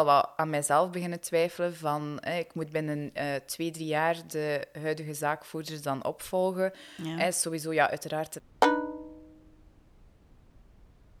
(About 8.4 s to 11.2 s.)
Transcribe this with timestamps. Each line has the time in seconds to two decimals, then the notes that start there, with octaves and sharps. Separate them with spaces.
8.62 D4 D#4 B4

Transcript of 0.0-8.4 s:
wat aan mijzelf beginnen twijfelen van eh, ik moet binnen eh, twee, drie jaar de huidige zaakvoerders dan opvolgen. Ja. Eh, sowieso, ja, uiteraard